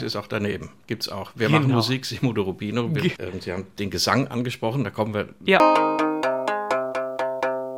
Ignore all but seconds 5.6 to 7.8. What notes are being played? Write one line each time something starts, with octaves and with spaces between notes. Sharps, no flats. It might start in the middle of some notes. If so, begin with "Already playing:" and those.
Already playing: G#3 C4 D#4
D#3
D#3
C3
G#3
C3
C3
C3
C3